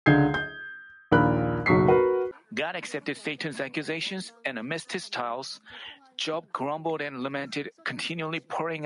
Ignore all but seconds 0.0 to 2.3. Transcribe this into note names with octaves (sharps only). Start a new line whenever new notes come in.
C#2 D3 G6 G#6 C7
G6
A#1 D#2 A#2 A#4 B5 F#6
F#1 B1 F#3 C#6 B6 C7
F#4 A#4 B4 F#5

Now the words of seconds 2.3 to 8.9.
God accepted Satan's accusations, and amidst his trials, Job grumbled and lamented, continually pouring